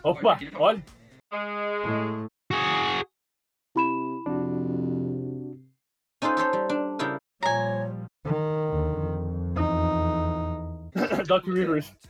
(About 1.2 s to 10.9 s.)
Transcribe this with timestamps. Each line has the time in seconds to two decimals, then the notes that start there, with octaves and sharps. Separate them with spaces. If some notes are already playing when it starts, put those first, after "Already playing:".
1.32 G#3
1.82 A2
2.51 F#4 G#4
3.76 C3 E4 B5 E7
4.26 F2 C3 D4 F#4
6.22 C#4 D#4 F4 A4 C5 F#5
6.37 G4 A4 C5 C#5
6.53 G3
6.69 D4
6.99 C#3 G3 E4 G4 A#4
7.43 A#2 F3 G3 C#5 G#5 A#5
8.26 D#3
8.69 D#2 D3
8.98 F2
9.56 E2 D#4